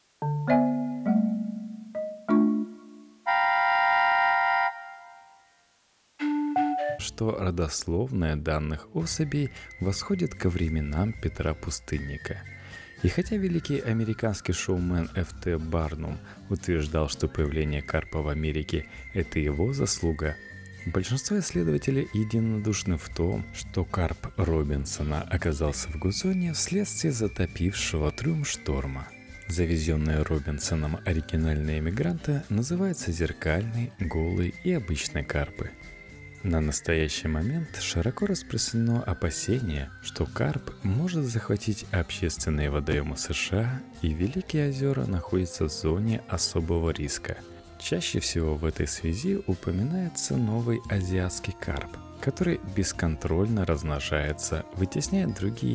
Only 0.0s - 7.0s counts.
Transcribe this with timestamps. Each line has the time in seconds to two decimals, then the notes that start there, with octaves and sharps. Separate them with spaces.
0.22 D3
0.48 B3 C5 D5 E5 G#5
1.06 G3 A3 A#3 F#5
1.95 D#5
2.29 A3 D4 F4 C#6
3.27 F5 G5 A#5 B5
6.20 D4
6.56 D4 F#5
6.78 D5